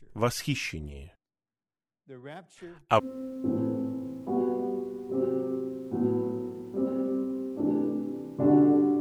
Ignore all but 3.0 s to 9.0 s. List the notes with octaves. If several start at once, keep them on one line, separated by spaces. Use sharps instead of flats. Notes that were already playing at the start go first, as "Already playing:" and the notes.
Already playing: C4
A2 E3 A3 C4
G3 B3 F#4
C3 F#3 C4 G4
A2 F#3 B3
G3 C4 G4
C3 E3 A3 D4 G4
D3 G3 D4 F#4 A4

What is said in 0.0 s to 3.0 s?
восхищении, о